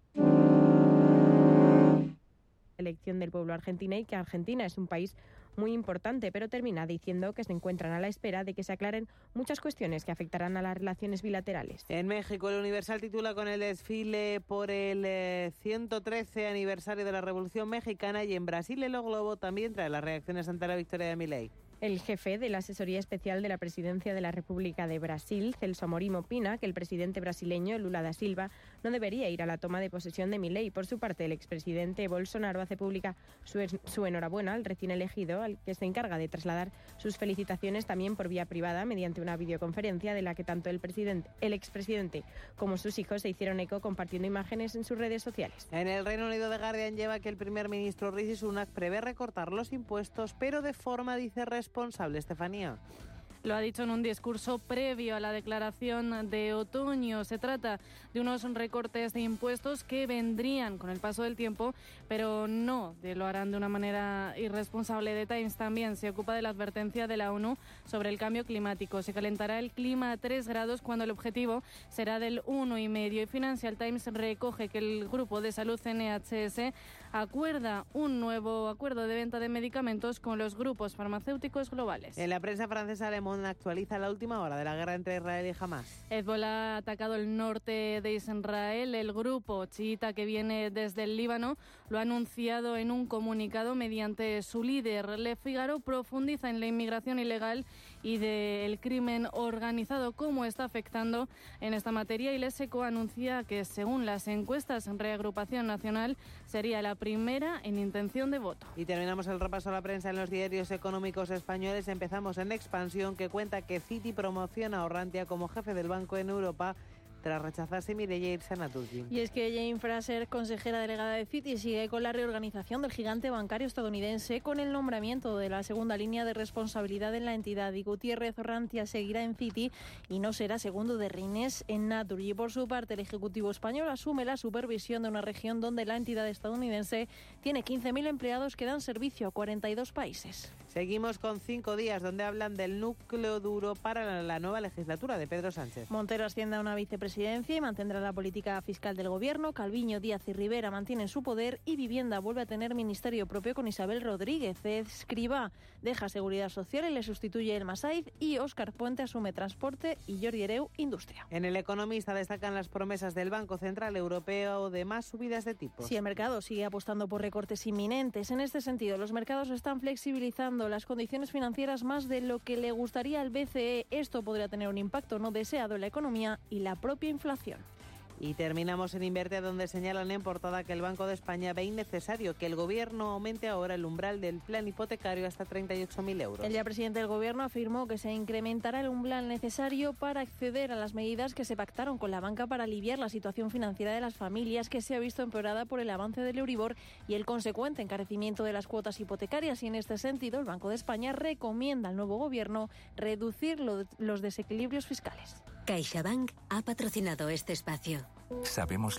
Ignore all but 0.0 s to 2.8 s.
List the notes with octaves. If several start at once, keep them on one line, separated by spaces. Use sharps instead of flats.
D#3 F#3 G#3 C4 D4